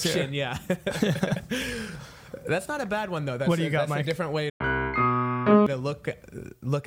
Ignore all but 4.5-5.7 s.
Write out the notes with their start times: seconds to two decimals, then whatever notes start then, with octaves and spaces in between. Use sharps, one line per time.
4.60 C2 F#6
4.94 B2 D#6 C7
5.46 G#3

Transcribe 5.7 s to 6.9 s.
to look look